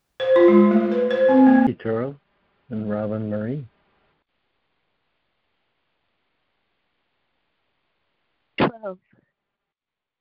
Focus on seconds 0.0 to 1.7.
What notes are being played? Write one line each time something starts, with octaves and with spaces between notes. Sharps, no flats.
C5
F4
G#3
A3
B4
C5
C4
A#3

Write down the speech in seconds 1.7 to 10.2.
you, Charles and Robin Marie. Twelve.